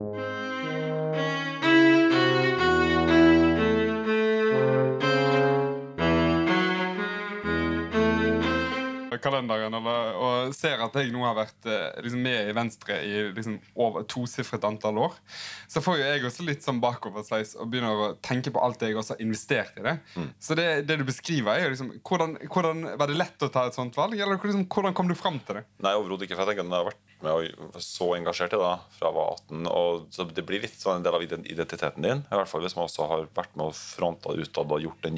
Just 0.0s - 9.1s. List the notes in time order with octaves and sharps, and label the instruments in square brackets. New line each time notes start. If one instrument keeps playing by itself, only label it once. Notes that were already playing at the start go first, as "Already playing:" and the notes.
Already playing: [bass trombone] G#2
[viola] C4
[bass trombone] D#3
[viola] C#4
[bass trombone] C#3 [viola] E4
[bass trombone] C3 [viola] F#4
[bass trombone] E2 [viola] F#4
[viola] E4
A3
A3
[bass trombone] C3
[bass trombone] C#3 [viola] C4
[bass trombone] E2 [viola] E3
[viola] F#3
G#3
[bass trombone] E2 [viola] G#3
[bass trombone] E2 [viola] A3
[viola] C4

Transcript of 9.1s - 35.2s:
kalenderen eller, og ser at jeg nå har vært eh, liksom med i Venstre i liksom over tosifret antall år, så får jo jeg også litt sånn bakoversveis og begynner å tenke på alt jeg også har investert i det. Så det, det du beskriver, er jo liksom hvordan, hvordan Var det lett å ta et sånt valg, eller liksom, hvordan kom du fram til det? Nei, overhodet ikke. for jeg tenker at Jeg har vært med og så engasjert i det fra jeg var 18. og så Det blir litt sånn en del av identiteten din. I hvert fall Hvis man også har vært med og fronta utad og gjort den